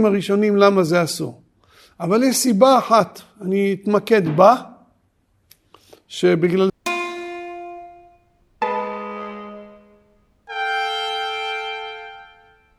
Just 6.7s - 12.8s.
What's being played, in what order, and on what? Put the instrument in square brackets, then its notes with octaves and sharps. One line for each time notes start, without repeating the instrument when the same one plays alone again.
[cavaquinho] F4
[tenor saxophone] G#3 [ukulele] B4 [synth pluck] A5
[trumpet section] A4 F5 G5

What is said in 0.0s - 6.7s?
הראשונים למה זה אסור. אבל יש סיבה אחת, אני אתמקד בה, שבגלל